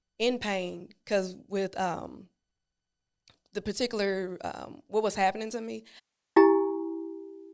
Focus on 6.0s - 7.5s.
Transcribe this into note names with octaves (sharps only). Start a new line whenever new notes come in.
E4 G4 G#5 A#5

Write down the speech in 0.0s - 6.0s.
in pain because with um the particular um, what was happening to me,